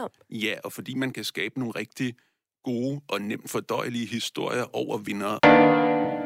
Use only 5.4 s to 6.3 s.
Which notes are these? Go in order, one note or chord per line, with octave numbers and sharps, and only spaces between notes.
D#3 A#3 B3 D4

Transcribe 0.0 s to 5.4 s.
om. Ja, og fordi man kan skabe nogle rigtig gode og nemt fordøjelige historier over vindere